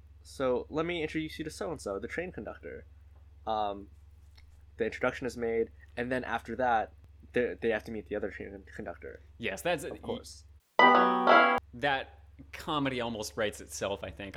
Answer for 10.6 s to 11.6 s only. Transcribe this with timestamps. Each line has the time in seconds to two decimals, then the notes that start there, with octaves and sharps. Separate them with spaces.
10.79 B3 G4 B5
10.95 F#3
11.27 C#4 E4 F5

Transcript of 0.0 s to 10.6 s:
So let me introduce you to so and so, the train conductor. Um, the introduction is made, and then after that, they they have to meet the other train conductor. Yes, that's Of course.